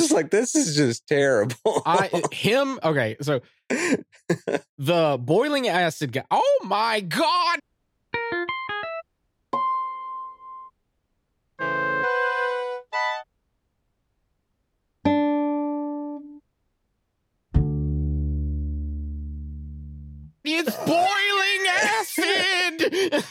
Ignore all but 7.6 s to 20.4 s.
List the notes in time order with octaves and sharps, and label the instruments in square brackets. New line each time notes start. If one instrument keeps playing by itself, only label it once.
[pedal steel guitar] A#4
F4
C6
G#4
E5
[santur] C6
[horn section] A2 C#3 E3 [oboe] C5
[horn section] B4 F#5
[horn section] D#5 F#5 A5 [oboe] B5
[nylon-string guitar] D4
[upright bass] D2 D3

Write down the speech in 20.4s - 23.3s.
it's boiling acid!